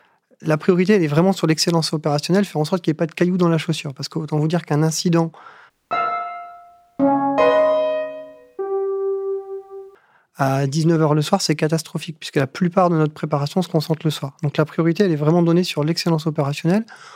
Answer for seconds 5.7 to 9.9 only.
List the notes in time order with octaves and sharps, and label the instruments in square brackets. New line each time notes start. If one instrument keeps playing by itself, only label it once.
[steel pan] F5 E6
C#4
[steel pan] B4 C6 [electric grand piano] D#5
[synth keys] G4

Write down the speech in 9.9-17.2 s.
à 19h le soir, c'est catastrophique, puisque la plupart de notre préparation se concentre le soir. Donc la priorité, elle est vraiment donnée sur l'excellence opérationnelle.